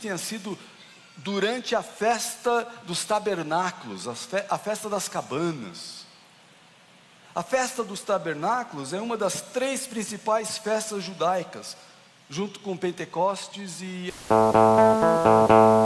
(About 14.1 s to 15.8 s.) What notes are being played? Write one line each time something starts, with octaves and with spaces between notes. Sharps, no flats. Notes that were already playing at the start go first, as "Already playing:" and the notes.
A2
A2
A3
E3
A2
A2